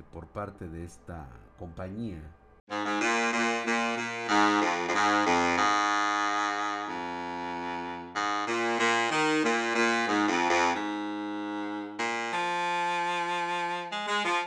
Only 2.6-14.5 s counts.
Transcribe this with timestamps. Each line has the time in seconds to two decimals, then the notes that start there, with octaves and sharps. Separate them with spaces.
2.69 G#2
2.85 G#2
3.01 A#2
3.33 A#2
3.65 A#2
3.97 A#2
4.29 G#2
4.62 F2
4.88 F2
4.93 G#2
5.26 F2
5.58 G#2
6.86 F2
8.15 G#2
8.46 A#2
8.79 A#2
9.11 D#3
9.43 A#2
9.75 A#2
10.07 G#2
10.28 F2
10.50 F2
10.71 G#2
11.99 A#2
12.31 F3
13.92 G#3
14.07 G#3
14.24 F3